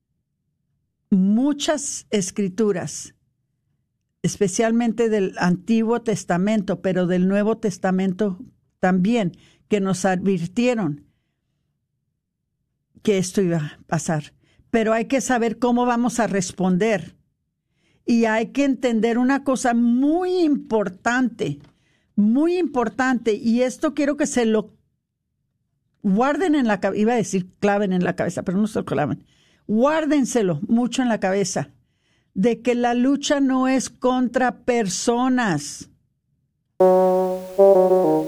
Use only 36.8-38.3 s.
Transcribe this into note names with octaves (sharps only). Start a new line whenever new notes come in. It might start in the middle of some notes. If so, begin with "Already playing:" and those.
Already playing: F#3
G3
F#3
F#3
D#3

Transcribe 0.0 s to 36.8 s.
Muchas escrituras, especialmente del Antiguo Testamento, pero del Nuevo Testamento también, que nos advirtieron que esto iba a pasar. Pero hay que saber cómo vamos a responder y hay que entender una cosa muy importante, muy importante, y esto quiero que se lo guarden en la cabeza, iba a decir claven en la cabeza, pero no se lo claven, guárdenselo mucho en la cabeza, de que la lucha no es contra personas.